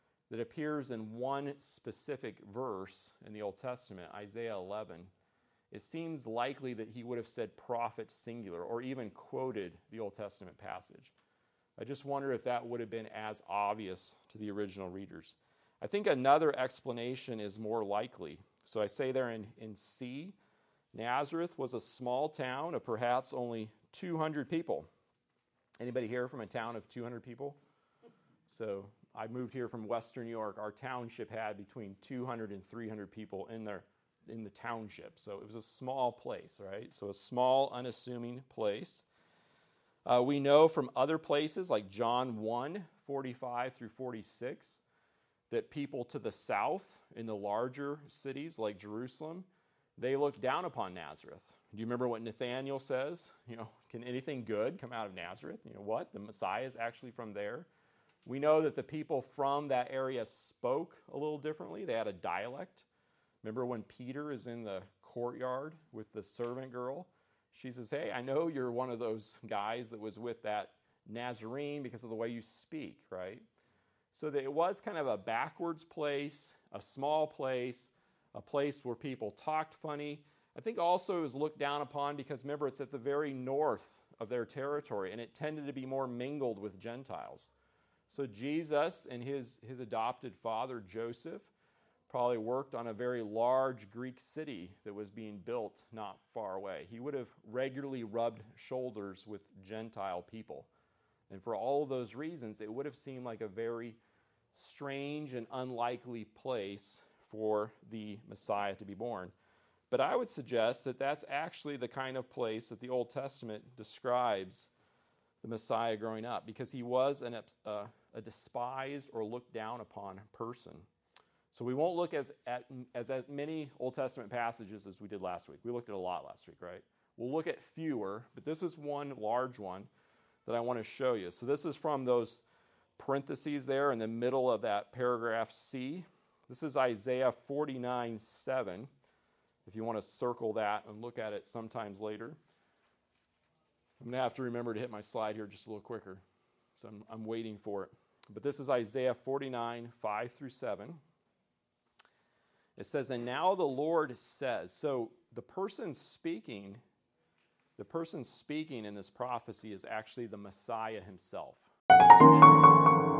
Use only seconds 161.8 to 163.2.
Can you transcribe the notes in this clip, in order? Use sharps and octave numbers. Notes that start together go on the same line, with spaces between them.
F#5
G#5
A#5
D#3 A#3 C#4 C6
C#6
C#6
C#6